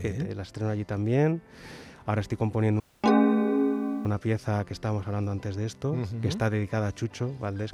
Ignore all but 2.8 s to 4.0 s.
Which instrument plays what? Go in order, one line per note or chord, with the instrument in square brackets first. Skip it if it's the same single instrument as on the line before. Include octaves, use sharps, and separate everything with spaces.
[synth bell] A3 C#4 G#4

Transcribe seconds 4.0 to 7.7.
una pieza que estábamos hablando antes de esto, que está dedicada a Chucho Valdés,